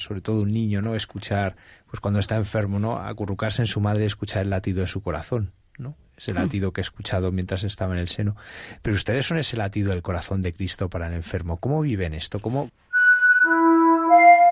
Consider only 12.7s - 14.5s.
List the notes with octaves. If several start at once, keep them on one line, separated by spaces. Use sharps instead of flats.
F#6
E4
F5